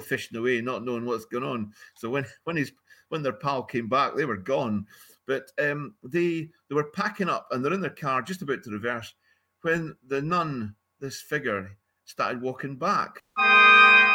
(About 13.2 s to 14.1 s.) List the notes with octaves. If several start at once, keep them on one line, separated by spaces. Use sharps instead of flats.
G#3 A#3 G5 C6 D#6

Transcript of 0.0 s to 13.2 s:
fishing away, not knowing what's going on. So when when his when their pal came back, they were gone. But um, they they were packing up, and they're in their car, just about to reverse, when the nun, this figure, started walking back.